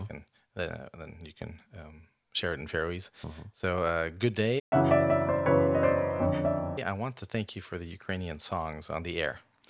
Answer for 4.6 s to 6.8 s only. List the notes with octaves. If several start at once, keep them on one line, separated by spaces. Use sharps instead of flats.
F#2 C#3 E3 E5 F#5
D5 E5
D5 E5
C5 D5
F#2 C#3 E3 B4 C#5
D#5
C5 D5
F2 D3 C#5 D#5
D5 E5